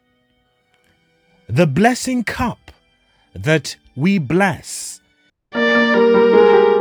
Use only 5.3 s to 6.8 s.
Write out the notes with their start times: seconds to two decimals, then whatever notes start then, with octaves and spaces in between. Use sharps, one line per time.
5.55 A#3 D5
5.75 A#3
5.94 G3 A#4
6.14 G3
6.33 G#3
6.53 G4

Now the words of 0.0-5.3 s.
The blessing cup that we bless